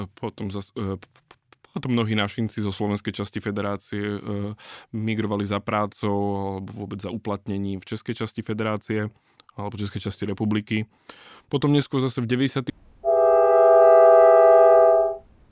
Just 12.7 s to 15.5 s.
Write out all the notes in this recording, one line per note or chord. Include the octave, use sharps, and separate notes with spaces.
G4 G#4 B4 E5